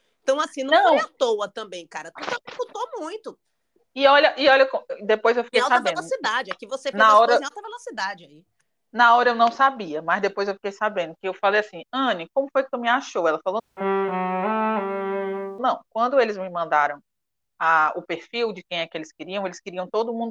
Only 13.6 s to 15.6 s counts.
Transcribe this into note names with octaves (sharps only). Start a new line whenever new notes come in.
G3
F#3
A3
G3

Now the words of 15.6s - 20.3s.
não, quando eles me mandaram a, o perfil de quem é que eles queriam, eles queriam todo mundo